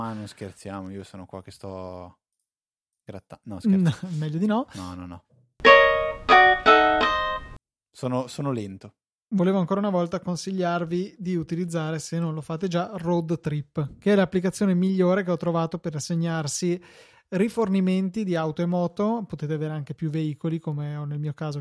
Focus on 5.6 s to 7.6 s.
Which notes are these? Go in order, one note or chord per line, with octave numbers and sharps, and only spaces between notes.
A#4 C#5 D#5
F#4 C#5 D5 D#6
D#4 A4 E5 F#5
C5 D#5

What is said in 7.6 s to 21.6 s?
Sono, sono lento. Volevo ancora una volta consigliarvi di utilizzare, se non lo fate già, Road Trip, che è l'applicazione migliore che ho trovato per assegnarsi rifornimenti di auto e moto, potete avere anche più veicoli come ho nel mio caso